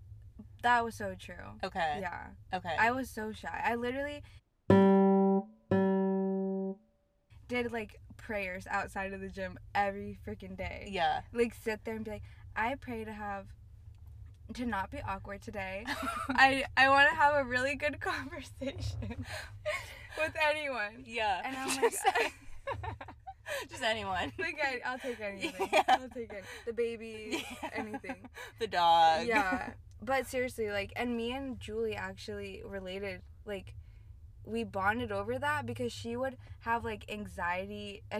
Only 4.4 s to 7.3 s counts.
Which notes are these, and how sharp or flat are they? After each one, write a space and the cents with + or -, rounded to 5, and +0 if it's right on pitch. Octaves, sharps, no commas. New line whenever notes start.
G3 -15
G3 -35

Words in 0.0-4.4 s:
That was so true. Okay. Yeah, Okay. I was so shy. I literally